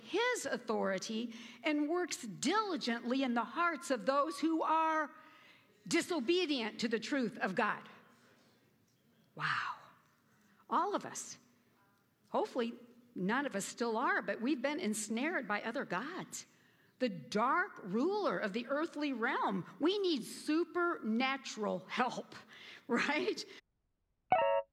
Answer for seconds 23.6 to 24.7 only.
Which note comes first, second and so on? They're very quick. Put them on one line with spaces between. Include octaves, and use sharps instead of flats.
F#5 E5 A#5 C#5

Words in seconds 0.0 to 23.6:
his authority and works diligently in the hearts of those who are disobedient to the truth of God. Wow. All of us. Hopefully, none of us still are, but we've been ensnared by other gods. The dark ruler of the earthly realm. We need supernatural help, right?